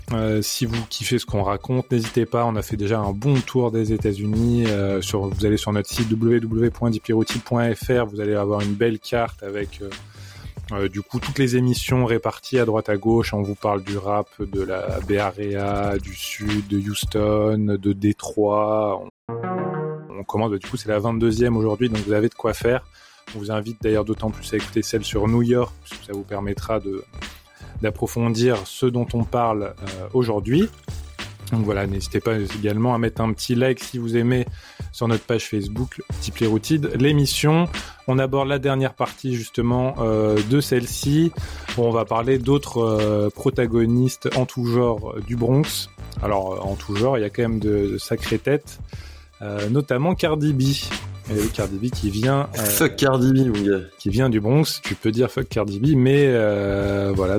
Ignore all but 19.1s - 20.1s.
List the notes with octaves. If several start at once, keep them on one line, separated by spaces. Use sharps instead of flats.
A#2
F#3
D#3
D#3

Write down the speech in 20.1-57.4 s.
On commence, bah, du coup c'est la 22e aujourd'hui, donc vous avez de quoi faire. On vous invite d'ailleurs d'autant plus à écouter celle sur New York, puisque ça vous permettra de d'approfondir ce dont on parle euh, aujourd'hui. Donc voilà, n'hésitez pas également à mettre un petit like si vous aimez sur notre page Facebook Deeply Rooted l'émission. On aborde la dernière partie justement euh, de celle-ci. Où on va parler d'autres euh, protagonistes en tout genre du Bronx. Alors euh, en tout genre, il y a quand même de, de sacrées têtes, euh, notamment Cardi B. Et Cardi B qui vient euh, Fuck Cardi B, mon gars. qui vient du Bronx. Tu peux dire fuck Cardi B, mais euh, voilà.